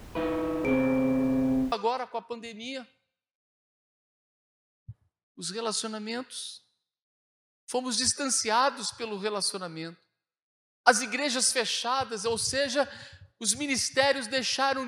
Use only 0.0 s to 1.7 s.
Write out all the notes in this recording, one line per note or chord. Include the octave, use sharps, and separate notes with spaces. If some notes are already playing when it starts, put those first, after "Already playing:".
D#4 E4 B4
C3 C#4 G#4 C5 D7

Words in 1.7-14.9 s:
agora com a pandemia? Os relacionamentos. Fomos distanciados pelo relacionamento. As igrejas fechadas, ou seja, os ministérios deixaram